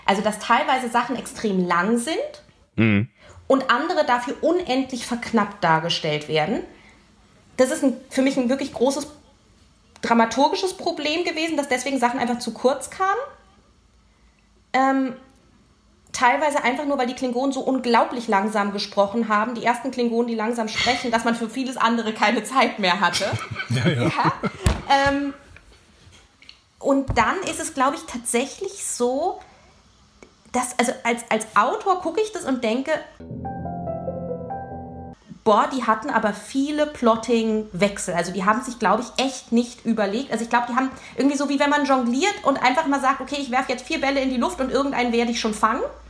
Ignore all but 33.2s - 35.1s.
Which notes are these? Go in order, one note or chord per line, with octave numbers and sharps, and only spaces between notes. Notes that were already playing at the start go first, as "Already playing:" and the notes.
Already playing: E2
F1
G5
F3
F5
F3 E5
C5
E2
B4
F1
G5
E2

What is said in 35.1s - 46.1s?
boah, die hatten aber viele Plotting-Wechsel. Also die haben sich, glaube ich, echt nicht überlegt. Also ich glaube, die haben irgendwie so wie wenn man jongliert und einfach mal sagt, okay, ich werfe jetzt vier Bälle in die Luft und irgendeinen werde ich schon fangen.